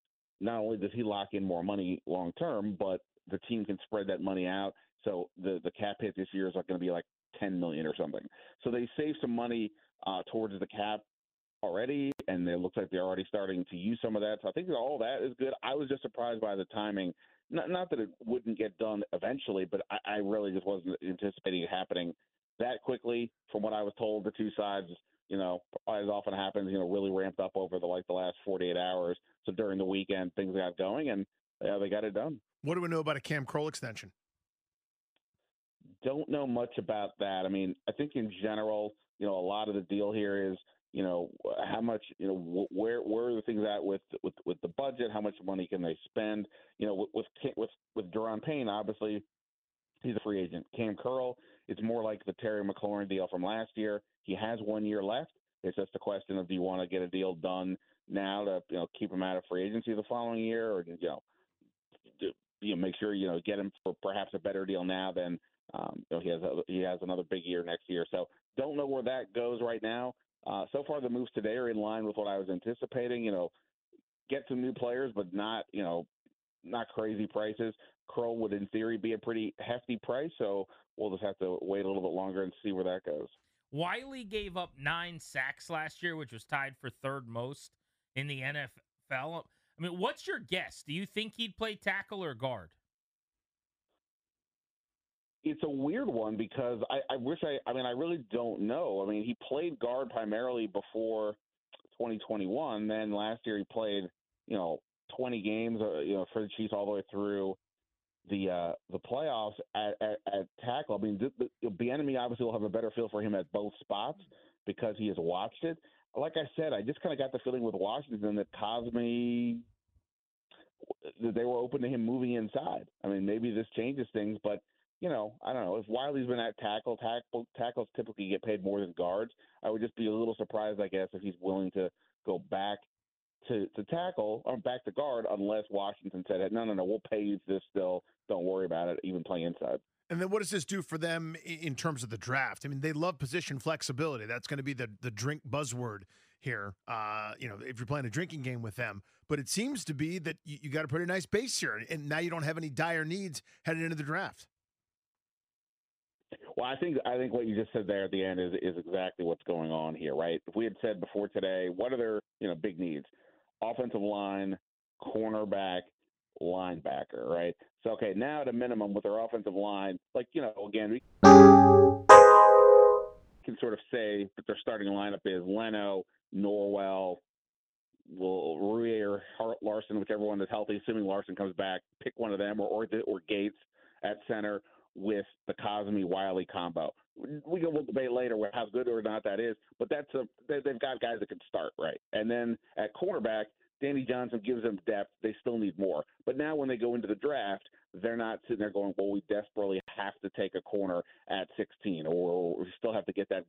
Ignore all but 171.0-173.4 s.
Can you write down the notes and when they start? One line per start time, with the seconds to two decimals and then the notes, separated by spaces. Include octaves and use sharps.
171.23 G2 C#4 G4 G#4
172.09 G#4 B4 C5 D#5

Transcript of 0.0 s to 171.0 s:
not only does he lock in more money long term, but the team can spread that money out. So the the cap hit this year is going to be like 10 million or something. So they save some money uh, towards the cap already, and it looks like they're already starting to use some of that. So I think all that is good. I was just surprised by the timing. Not, not that it wouldn't get done eventually, but I, I really just wasn't anticipating it happening that quickly. From what I was told, the two sides you know, as often happens, you know, really ramped up over the like the last 48 hours. So during the weekend, things got going, and yeah, they got it done. What do we know about a Cam Curl extension? Don't know much about that. I mean, I think in general, you know, a lot of the deal here is, you know, how much, you know, where where are the things at with with with the budget? How much money can they spend? You know, with with with, with Daron Payne, obviously, he's a free agent. Cam Curl, it's more like the Terry McLaurin deal from last year he has one year left. It's just a question of do you want to get a deal done now to you know keep him out of free agency the following year, or you know, do, you know make sure you know get him for perhaps a better deal now than um, you know, he has a, he has another big year next year. So don't know where that goes right now. Uh, so far, the moves today are in line with what I was anticipating. You know, get some new players, but not you know not crazy prices. Curl would, in theory, be a pretty hefty price. So we'll just have to wait a little bit longer and see where that goes. Wylie gave up nine sacks last year, which was tied for third most in the NFL. I mean, what's your guess? Do you think he'd play tackle or guard? It's a weird one because I, I wish I. I mean, I really don't know. I mean, he played guard primarily before 2021. Then last year he played, you know, 20 games, uh, you know, for the Chiefs all the way through the uh, the playoffs at, at, at tackle. I mean, the, the, Bieniemy obviously will have a better feel for him at both spots because he has watched it. Like I said, I just kind of got the feeling with Washington that Cosmi that they were open to him moving inside. I mean, maybe this changes things, but you know, I don't know. If Wylie's been at tackle, tackle tackles typically get paid more than guards. I would just be a little surprised, I guess, if he's willing to go back to, to tackle or back to guard unless Washington said, no, no, no, we'll pay you this still. Don't worry about it, even play inside. And then what does this do for them in terms of the draft? I mean, they love position flexibility. That's going to be the the drink buzzword here. Uh, you know, if you're playing a drinking game with them, but it seems to be that you, you got a pretty nice base here, and now you don't have any dire needs headed into the draft. Well, I think I think what you just said there at the end is is exactly what's going on here, right? If we had said before today, what are their you know big needs? Offensive line, cornerback, linebacker, right? So, okay, now at a minimum with their offensive line, like, you know, again, we